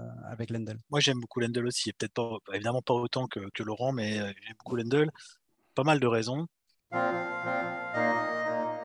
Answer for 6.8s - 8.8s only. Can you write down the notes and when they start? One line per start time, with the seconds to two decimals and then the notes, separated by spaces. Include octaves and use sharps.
6.92 A#2 F3 C4 F4 F5
7.43 A#2 F3 C4 F4
7.94 A#2 A#3 D#4 D#5
8.45 A#2 A#3 D#4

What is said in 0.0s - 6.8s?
avec Lendl. Moi, j'aime beaucoup Lendl aussi, peut-être pas, évidemment pas autant que, que Laurent, mais j'aime beaucoup Lendl. Pas mal de raisons.